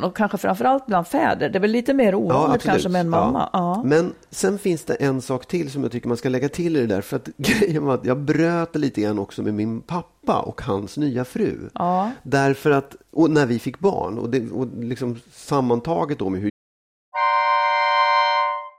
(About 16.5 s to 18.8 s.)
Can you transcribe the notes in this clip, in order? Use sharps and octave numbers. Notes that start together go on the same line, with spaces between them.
D5 F#5 G5 A#5 C6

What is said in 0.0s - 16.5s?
Och kanske framförallt bland fäder. Det är väl lite mer ovanligt absolut. kanske med en mamma. Ja. Men sen finns det en sak till som jag tycker man ska lägga till i det där. För att grejen var att jag bröt lite grann också med min pappa och hans nya fru. Ja. Därför att, och när vi fick barn och, det, och liksom sammantaget då med hur